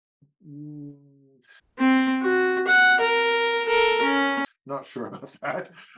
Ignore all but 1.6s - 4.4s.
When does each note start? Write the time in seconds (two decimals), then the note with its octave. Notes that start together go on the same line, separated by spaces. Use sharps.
1.79 C4
2.22 F#4
2.67 F#5
3.00 A#4
3.65 A4 A#4
4.02 C#4